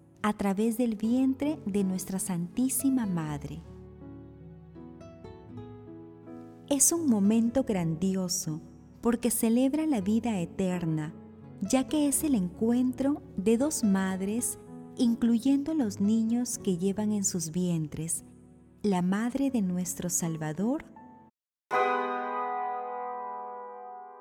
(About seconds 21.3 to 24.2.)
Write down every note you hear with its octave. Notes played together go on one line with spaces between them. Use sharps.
G#3 B3 G4 D#6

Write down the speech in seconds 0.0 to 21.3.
a través del vientre de nuestra Santísima Madre. Es un momento grandioso porque celebra la vida eterna, ya que es el encuentro de dos madres, incluyendo los niños que llevan en sus vientres, la madre de nuestro Salvador